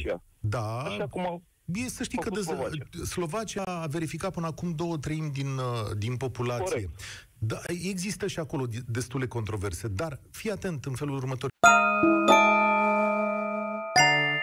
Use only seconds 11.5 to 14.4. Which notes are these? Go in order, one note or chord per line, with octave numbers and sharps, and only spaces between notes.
G#3 F5 A#5 D#6 F6 D#7
E4
E5 A5 D#6 D7
D3 F#5 A#5 A6 C7 F7